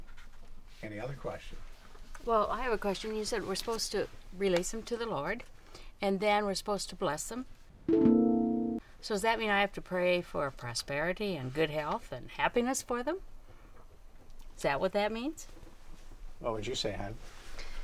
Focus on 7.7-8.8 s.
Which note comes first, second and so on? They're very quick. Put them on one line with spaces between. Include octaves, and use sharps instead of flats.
E4 A4 D4 C4 A#3